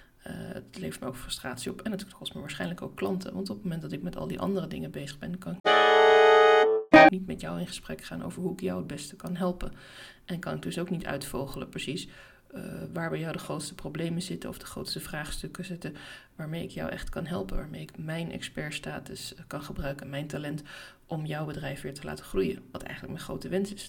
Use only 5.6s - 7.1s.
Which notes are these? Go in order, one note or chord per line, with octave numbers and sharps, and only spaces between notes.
A2 A3 G#4 D5 D#5 F#5
C3 E3 D#4 C#5 D#5 G5